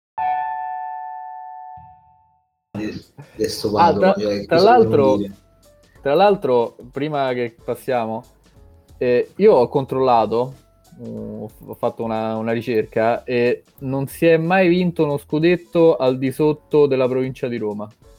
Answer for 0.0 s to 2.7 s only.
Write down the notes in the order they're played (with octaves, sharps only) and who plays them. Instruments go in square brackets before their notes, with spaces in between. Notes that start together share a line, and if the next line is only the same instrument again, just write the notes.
[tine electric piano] F#5 A5